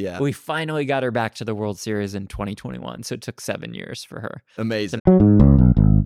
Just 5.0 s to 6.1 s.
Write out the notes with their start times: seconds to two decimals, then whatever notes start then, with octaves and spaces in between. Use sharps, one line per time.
5.07 F#3
5.20 G#2
5.40 C#2
5.58 B1
5.77 G#1